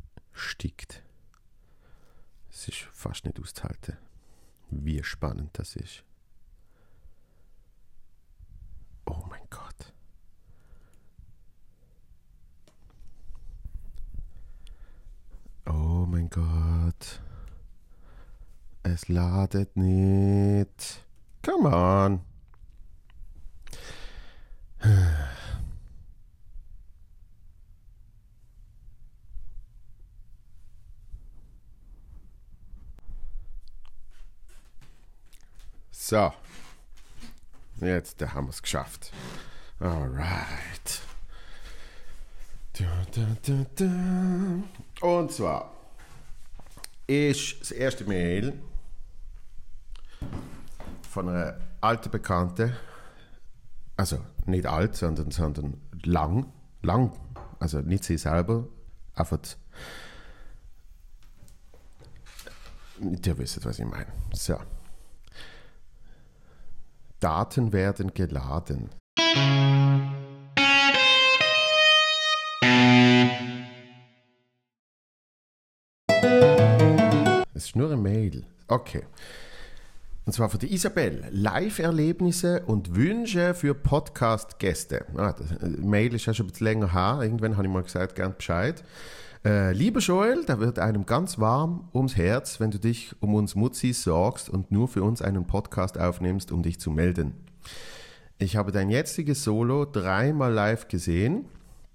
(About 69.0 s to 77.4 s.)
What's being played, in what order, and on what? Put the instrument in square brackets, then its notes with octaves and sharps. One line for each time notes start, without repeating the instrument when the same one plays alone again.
[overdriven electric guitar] E4
C#3
[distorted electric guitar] C#4
C5
D#5
B2
[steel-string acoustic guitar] E5
B3
D3
A2
D#3
A3
D3
F#4